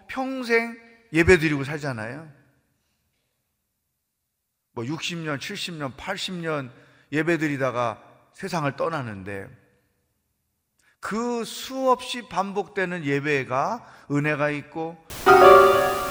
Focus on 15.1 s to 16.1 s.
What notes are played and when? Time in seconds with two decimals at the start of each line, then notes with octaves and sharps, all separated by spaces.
15.26 F#4 G4 D#6 F6
15.41 C#5 D5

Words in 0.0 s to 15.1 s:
평생 예배 드리고 살잖아요. 뭐 60년, 70년, 80년 예배 드리다가 세상을 떠나는데 그 수없이 반복되는 예배가 은혜가 있고